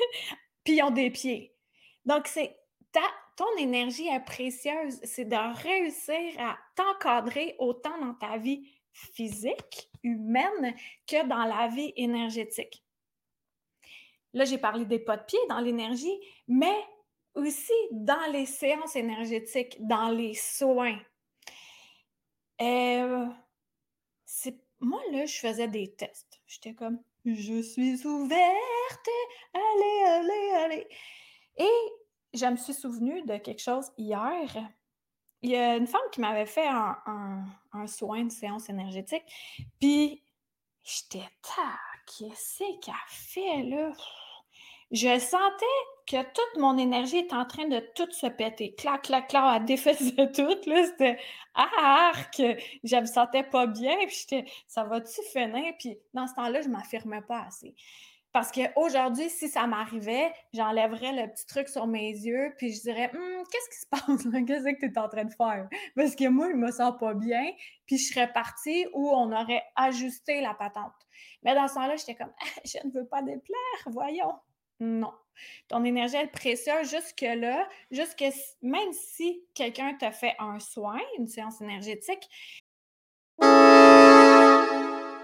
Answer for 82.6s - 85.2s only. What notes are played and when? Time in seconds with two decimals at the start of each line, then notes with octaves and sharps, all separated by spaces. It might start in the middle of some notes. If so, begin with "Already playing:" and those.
83.41 C#4 E4 G#4 A4